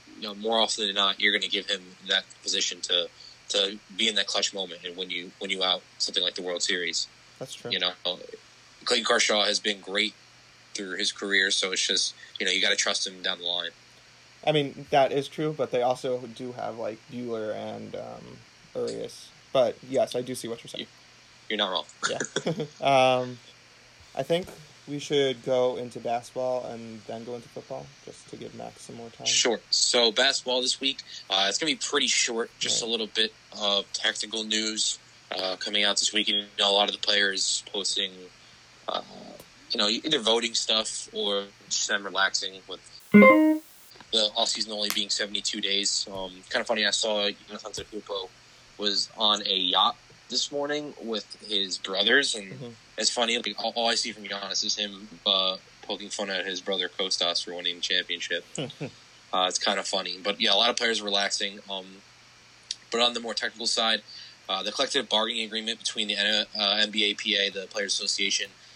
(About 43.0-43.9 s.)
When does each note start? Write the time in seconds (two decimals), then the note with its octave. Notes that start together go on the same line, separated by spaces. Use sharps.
43.14 G#3
43.22 C5
43.30 D#4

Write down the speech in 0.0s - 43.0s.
you know, more often than not, you're going to give him that position to to be in that clutch moment and when you when you out something like the World Series. that's true. You know, Clayton Kershaw has been great through his career, so it's just you know you got to trust him down the line. I mean that is true, but they also do have like Buehler and um, Urias. But yes, I do see what you're saying. You're not wrong. Yeah. um, I think we should go into basketball and then go into football, just to give Max some more time. Sure. So basketball this week, uh, it's gonna be pretty short. Just Right. a little bit of tactical news uh, coming out this week. You know, a lot of the players posting, uh, you know, either voting stuff or just them relaxing with